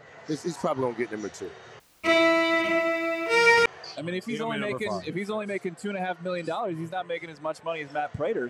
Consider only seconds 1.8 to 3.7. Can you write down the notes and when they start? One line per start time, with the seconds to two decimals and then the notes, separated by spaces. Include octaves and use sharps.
2.04 E4
2.66 E4
3.29 A#4